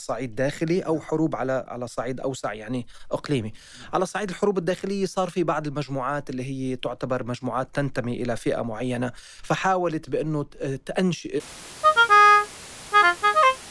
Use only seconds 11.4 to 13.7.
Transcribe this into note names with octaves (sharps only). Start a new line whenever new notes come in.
D#5
A#4
G#4
G#4
F4
G#4
D#5
C5